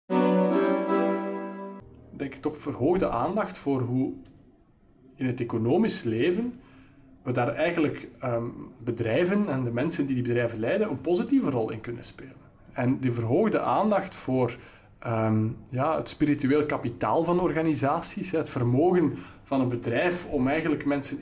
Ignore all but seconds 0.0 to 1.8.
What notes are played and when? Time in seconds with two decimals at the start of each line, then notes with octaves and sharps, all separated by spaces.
0.10 F#3 B3 D4
0.49 G3 C#4 E4
0.87 G3 B3 E4